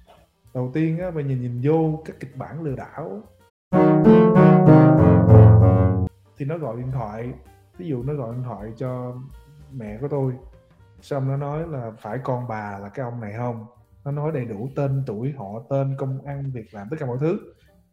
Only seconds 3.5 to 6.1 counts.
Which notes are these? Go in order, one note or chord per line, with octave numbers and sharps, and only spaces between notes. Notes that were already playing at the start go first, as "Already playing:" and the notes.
D#3 F#3
F3 A3
D#3 F#3
C3 D#3
F2 A2
F2 A2
F#2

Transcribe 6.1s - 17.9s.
thì nó gọi điện thoại ví dụ nó gọi điện thoại cho mẹ của tôi xong nó nói là phải con bà là cái ông này không? Nó nói đầy đủ tên tuổi họ tên công ăn việc làm tất cả mọi thứ